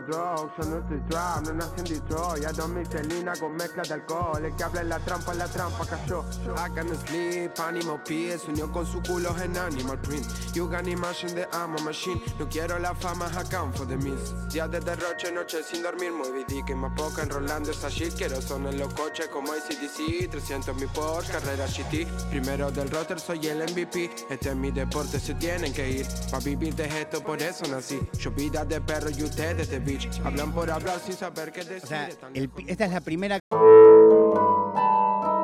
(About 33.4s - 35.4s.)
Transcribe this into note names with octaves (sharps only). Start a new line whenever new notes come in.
A2 E3 A3
D#4
G#3
G2 B4
G5 A5 B5
D#4 E4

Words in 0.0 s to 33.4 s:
drugs. Estoy trap, no nací en Detroit. A dos mix de línea con mezcla de alcohol. El que habla la trampa, la trampa cayó. I can sleep, animal PS, unió con su culo en animal print. You got imagine the amo machine. No quiero la fama, account for the miss. Días de derroche, noche sin dormir, muy que más poca enrolando esa shit. Quiero son en los coches como ACDC, 300 mi Porsche, carrera GT. Primero del roster soy el MVP. Este es mi deporte, se tienen que ir. Pa' vivir de esto, por eso nací. Yo vida de perro y ustedes de bitch. Hablan por hablar sin saber qué decir. O sea, el esta es la primera